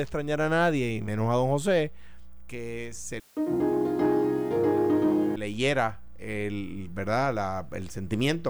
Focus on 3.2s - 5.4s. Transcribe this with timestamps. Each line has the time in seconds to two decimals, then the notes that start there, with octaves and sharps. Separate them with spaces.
3.37 D#4
3.46 C2 C3 F3 F4
3.60 D#4 G#4
3.72 F4
3.85 F4
3.98 C2 C3 F3 D#4 G#4
4.50 G#1 G#2 F3 F4 A#4
4.63 D#4 G#4
4.77 F4
4.90 D#4
5.02 G#1 G#2 F3 D#4